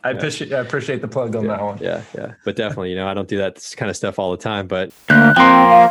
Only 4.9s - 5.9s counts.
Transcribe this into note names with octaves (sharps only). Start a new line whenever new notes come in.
D2 A#3 F#6 G6
F3 A#3 C4 G5 C6
F5